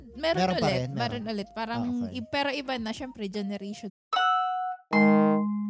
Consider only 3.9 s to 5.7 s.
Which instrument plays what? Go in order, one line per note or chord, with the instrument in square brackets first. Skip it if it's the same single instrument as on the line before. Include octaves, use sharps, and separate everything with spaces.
[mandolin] F#5 E6
[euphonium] D#3 [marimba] G#3 [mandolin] C6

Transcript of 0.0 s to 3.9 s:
meron, Meron ulit. rin, meron. meron. ulit. Parang, Ah, okay. pero iba na, syempre, generation